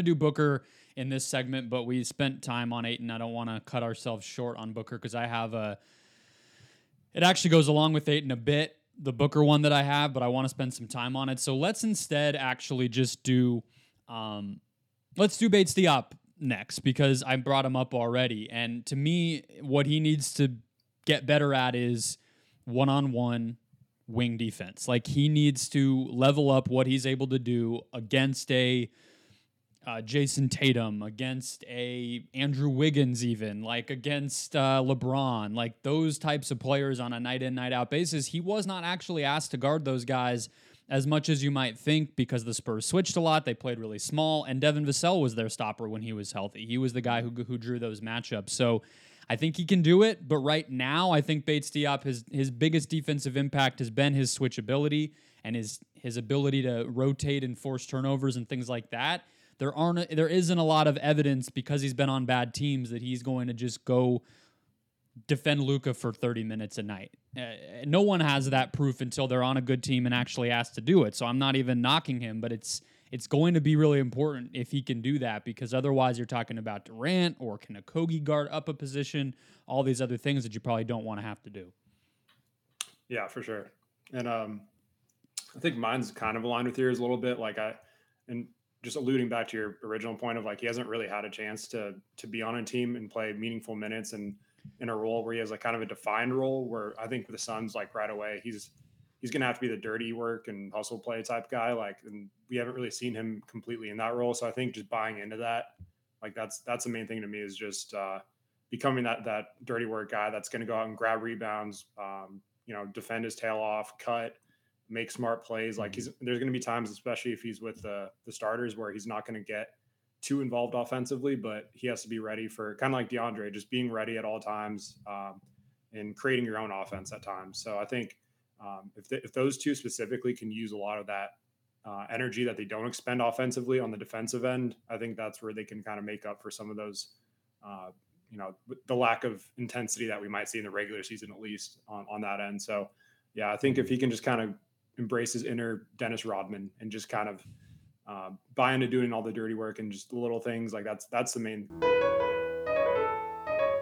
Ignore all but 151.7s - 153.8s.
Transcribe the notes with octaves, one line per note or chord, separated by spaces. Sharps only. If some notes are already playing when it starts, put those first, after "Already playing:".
Already playing: E2 E3
B4
C#5
B4
D#5
C#5
B4
A4
D#5
C#5